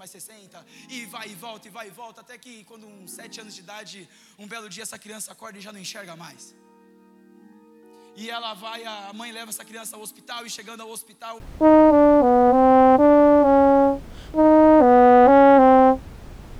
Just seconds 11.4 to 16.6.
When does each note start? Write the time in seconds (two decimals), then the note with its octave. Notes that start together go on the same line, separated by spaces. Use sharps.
11.61 D#4
11.92 D4
12.22 B3
12.53 C4
12.99 D4
13.44 C#4
14.36 D#4
14.82 B3
15.28 C#4
15.58 C4